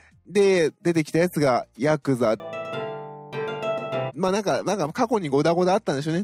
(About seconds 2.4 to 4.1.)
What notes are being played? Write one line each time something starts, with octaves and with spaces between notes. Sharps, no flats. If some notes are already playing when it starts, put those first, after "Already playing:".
Already playing: A2 E3 G3 D5
E5
E5
D3 G3 F5
D3 G3 G5
F5
E5
E5
C3 E3 G3 F5